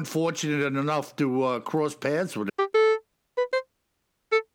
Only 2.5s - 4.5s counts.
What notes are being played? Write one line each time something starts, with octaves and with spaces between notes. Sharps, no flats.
G4
A4
B4
C5
A4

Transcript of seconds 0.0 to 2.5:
unfortunate enough to uh, cross paths with